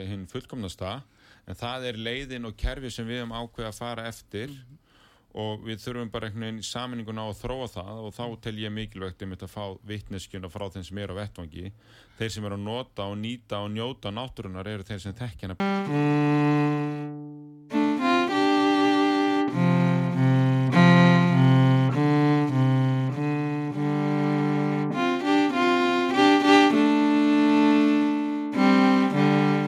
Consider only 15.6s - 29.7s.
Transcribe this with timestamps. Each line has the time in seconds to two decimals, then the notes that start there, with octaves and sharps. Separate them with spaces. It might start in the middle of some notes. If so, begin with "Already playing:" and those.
Already playing: G3
15.91 D3
17.71 A3 D4
18.01 C4 F4
18.32 D4 G4
19.52 C3 F3
20.13 C3
20.73 C3 F3
21.33 C3
21.93 D3
22.53 C3
23.13 D3
23.74 D3 G3
24.94 C4 F4
25.24 D4 G4
25.54 C4 F4
26.14 D4 G4
26.45 D4 G4
26.75 A3 D4
28.56 G3 C4
29.15 D3 G3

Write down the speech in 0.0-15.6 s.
hinn fullkomnasta en það er leiðin og kerfi sem við hefum ákveð að fara eftir mm. og við þurfum bara einhvern veginn saminningun á að þróa það og þá tel ég mikilvægt um þetta að fá vittneskjuna frá þeim sem er á vettvangi þeir sem er að nota og nýta og njóta náttúrunar eru þeir sem tekja hana